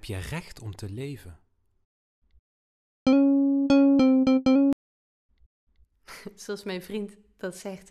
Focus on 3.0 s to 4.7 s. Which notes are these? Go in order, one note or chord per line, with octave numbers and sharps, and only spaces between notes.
C4
C#4
C#4
C4
C4
C4
C#4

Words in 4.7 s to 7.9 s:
Zoals mijn vriend dat zegt